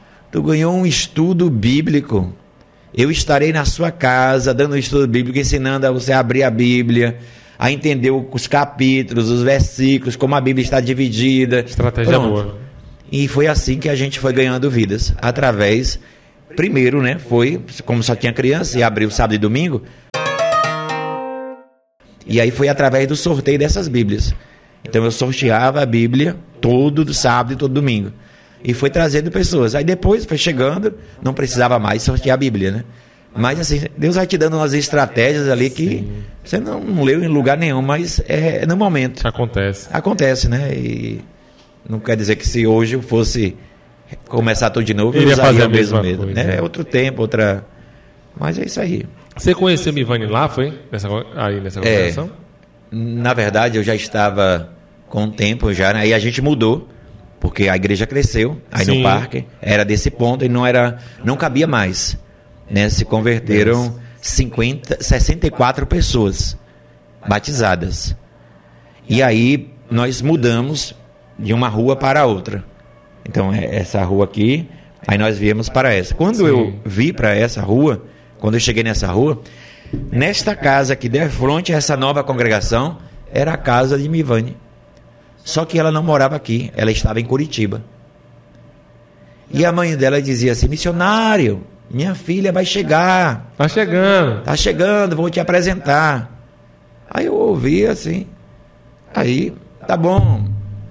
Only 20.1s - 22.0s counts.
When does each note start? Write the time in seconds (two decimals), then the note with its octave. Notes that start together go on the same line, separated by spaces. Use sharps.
20.14 D#3 C5
20.26 C#5
20.39 D#3 E5
20.52 D#5
20.64 D#3 A#4
20.89 C4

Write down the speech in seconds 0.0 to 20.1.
Tu ganhou um estudo bíblico. Eu estarei na sua casa dando um estudo bíblico, ensinando a você a abrir a Bíblia, a entender os capítulos, os versículos, como a Bíblia está dividida. Estratégia Pronto. boa. E foi assim que a gente foi ganhando vidas. Através, primeiro, né? Foi, como só tinha criança, e abriu sábado e domingo.